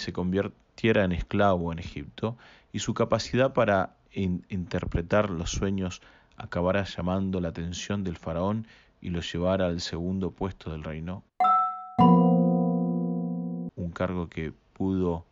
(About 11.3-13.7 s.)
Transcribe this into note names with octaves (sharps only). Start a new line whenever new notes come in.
F#5 E6
F3 A#3 B3 F#5 B5